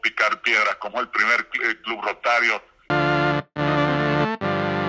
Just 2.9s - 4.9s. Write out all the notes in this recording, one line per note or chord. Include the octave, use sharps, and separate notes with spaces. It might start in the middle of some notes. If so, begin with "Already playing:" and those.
Already playing: D2 D3 F3 F4
D2 D3 F3
D#4
D4
C4
A3
A3
G2 D3 F3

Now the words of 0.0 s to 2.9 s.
picar piedra como el primer club rotario